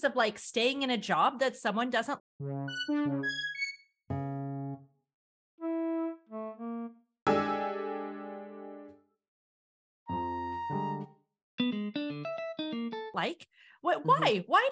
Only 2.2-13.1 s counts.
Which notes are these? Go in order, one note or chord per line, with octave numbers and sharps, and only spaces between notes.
C#3
F#6
D4
C#3
G#6
C#7
C#3
E4
A3
A#3
G#3 D4 G4 A4 G#5 E6
F2 F3 A#5
D3 G3 G#3
B3
G#3
D4
D3
E5
E5
D#4
A#3
A4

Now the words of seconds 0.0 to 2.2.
of like staying in a job that someone doesn't